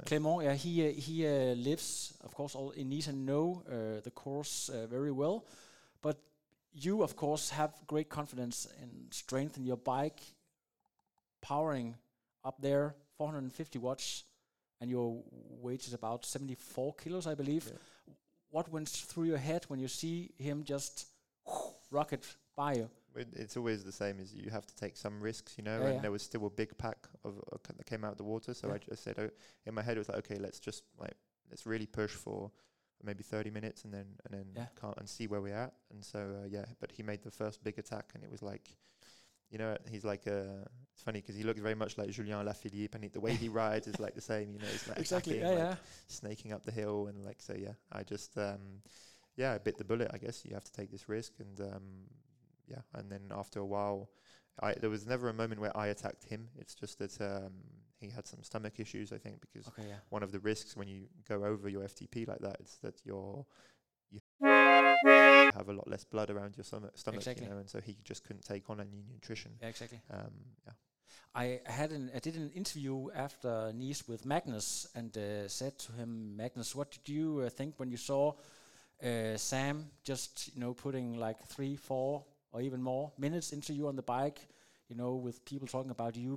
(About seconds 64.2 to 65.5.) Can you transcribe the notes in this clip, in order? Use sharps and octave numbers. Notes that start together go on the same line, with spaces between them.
C#4 G#4 C5 D#5
F5
F5
C#4 G#4 C#5 D#5
C#5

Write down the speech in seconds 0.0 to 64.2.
yeah. Clément, yeah, he uh, he uh, lives, of course, all in Nice and know uh, the course uh, very well. But you, of course, have great confidence and strength in your bike, powering up there, 450 watts, and your weight is about 74 kilos, I believe. What went through your head when you see him just rocket it's always the same. Is you have to take some risks, you know. Yeah, and yeah. there was still a big pack of uh, that came out of the water. So Yeah. I just said, oh, in my head, it was like, okay, let's just like let's really push for maybe 30 minutes and then and then Yeah. can't and see where we're at. And so uh, yeah, but he made the first big attack, and it was like. You know, he's like uh It's funny because he looks very much like Julian Alaphilippe, and he, the way he rides is like the same. You know, it's like Exactly. Yeah, like, yeah. snaking up the hill and like so yeah i just um yeah i bit the bullet i guess you have to take this risk and um yeah and then after a while i there was never a moment where i attacked him it's just that um he had some stomach issues i think because Okay, yeah. one of the risks when you go over your ftp like that is that you're you